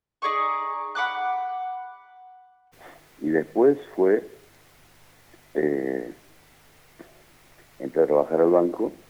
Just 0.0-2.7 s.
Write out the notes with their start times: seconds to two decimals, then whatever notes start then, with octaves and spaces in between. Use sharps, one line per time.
0.22 D#4 G#4 D5 C#6
0.95 F#5 B5 D6 F#6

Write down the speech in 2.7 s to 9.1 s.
Y después fue eh, entré a trabajar al banco.